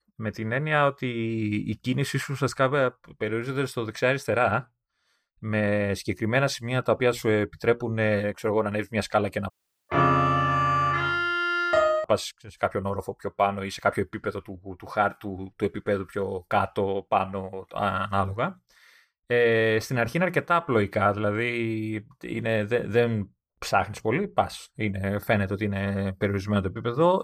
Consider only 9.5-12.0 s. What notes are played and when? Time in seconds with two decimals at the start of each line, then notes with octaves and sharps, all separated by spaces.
9.92 F2 C#3 D5
10.93 F4
11.73 D#5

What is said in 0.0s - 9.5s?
με την έννοια ότι η κίνηση σου ουσιαστικά περιορίζεται στο δεξιά-αριστερά με συγκεκριμένα σημεία τα οποία σου επιτρέπουν ε, ξέρω να ανέβεις μια σκάλα και να